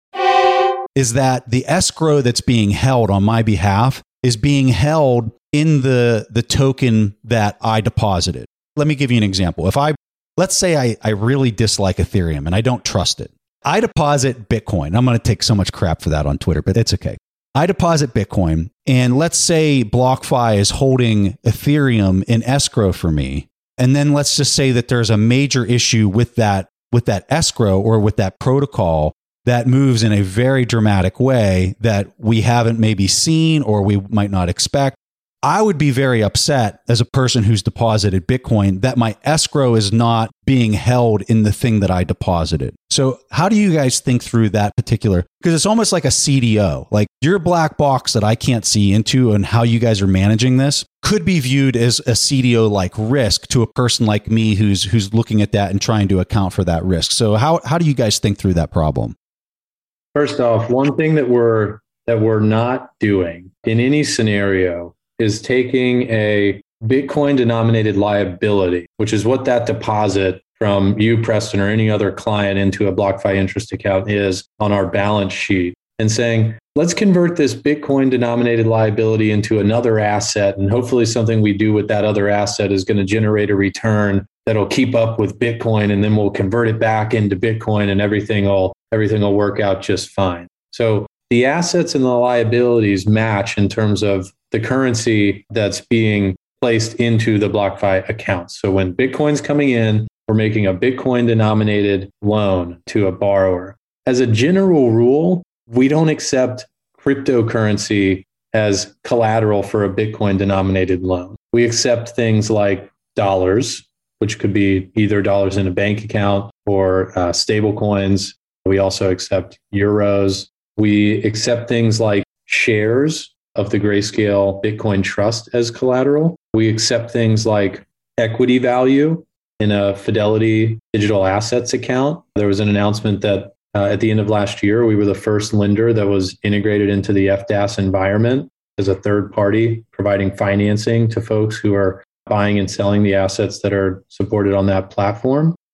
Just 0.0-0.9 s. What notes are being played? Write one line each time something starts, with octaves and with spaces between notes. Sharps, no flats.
F#4 G4 C5